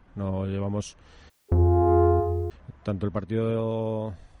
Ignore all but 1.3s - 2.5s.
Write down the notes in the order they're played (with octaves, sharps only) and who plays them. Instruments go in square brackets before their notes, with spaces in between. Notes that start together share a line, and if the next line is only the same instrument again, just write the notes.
[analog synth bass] F2 [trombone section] F4 G#4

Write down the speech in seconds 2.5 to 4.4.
tanto el partido